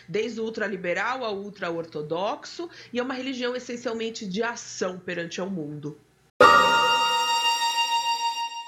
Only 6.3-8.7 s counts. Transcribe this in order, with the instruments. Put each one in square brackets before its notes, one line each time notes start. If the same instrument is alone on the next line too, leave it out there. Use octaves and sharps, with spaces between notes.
[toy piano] B4 D6 [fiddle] A#5 [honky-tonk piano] D#6 F6 A#6